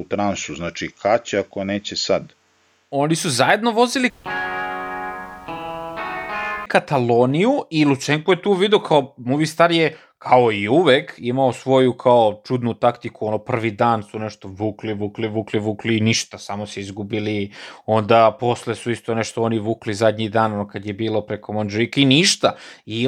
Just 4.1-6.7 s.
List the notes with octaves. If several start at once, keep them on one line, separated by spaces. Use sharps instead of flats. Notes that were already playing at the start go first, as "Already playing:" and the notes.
F#3 G#3 C#4 A#4
E3
A3 D#4 F#4
G#3 F4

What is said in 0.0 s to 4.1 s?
transu, znači kad će ako neće sad. Oni su zajedno vozili